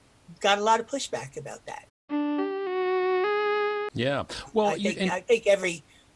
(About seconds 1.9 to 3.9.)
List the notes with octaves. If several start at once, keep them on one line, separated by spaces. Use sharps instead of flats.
D4
G4
F#4
G#4